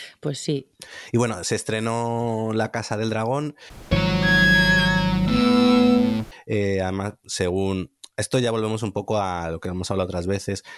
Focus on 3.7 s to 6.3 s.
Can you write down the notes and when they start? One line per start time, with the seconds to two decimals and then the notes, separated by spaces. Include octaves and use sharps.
3.92 G#1 G#2 F3 F#3 C#5
4.24 G#6
5.28 A2 B3 E6